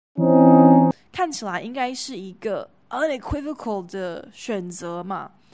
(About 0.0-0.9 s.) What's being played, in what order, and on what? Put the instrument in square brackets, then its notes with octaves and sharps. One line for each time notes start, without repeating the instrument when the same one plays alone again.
[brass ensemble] E3 C4 C#4 D#4